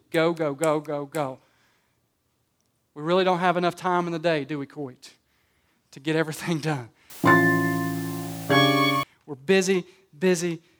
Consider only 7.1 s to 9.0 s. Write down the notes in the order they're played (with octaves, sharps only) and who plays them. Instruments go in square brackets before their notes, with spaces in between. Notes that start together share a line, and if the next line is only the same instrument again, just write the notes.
[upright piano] A1 [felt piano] F3 C6 A6
[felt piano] C#3 G#6 [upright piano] D4 G4 [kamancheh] D5 C#6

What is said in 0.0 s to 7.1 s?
Go, go, go, go, go. We really don't have enough time in the day, do we, Coit, to get everything done.